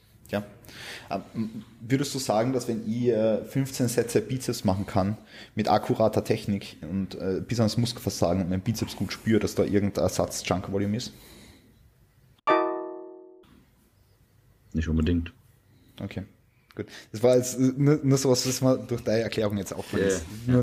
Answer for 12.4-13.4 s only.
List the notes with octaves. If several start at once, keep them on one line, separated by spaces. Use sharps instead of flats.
E4 F#4 A#4 D#5 A5 D6